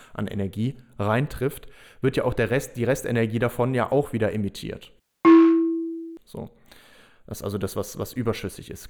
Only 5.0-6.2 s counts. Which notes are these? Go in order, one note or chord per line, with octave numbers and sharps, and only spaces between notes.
E4